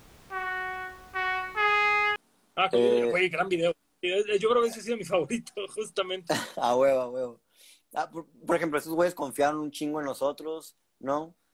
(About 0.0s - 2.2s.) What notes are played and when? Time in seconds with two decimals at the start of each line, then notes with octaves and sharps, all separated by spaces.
0.32 F#4
1.14 F#4
1.57 G#4